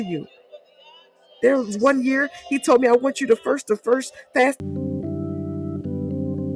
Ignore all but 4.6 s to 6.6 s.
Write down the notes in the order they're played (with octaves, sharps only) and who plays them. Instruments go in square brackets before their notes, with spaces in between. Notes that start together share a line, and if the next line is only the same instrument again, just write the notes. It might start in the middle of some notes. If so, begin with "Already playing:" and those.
Already playing: [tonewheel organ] F#2 D3 G3
C4
F#2 D3 G3 E4
F#2 D3 G3 B3
C4
C4